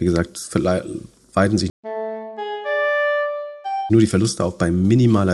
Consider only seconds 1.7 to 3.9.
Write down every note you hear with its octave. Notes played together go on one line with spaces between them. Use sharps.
A3
G#4
D5
G5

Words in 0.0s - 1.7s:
Wie gesagt, weiten sich